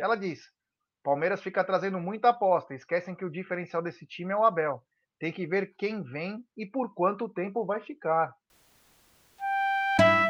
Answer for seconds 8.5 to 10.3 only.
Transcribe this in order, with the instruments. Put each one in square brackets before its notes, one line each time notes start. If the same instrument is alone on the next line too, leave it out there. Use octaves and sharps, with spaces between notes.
[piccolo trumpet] G5
[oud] E4 [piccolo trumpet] E5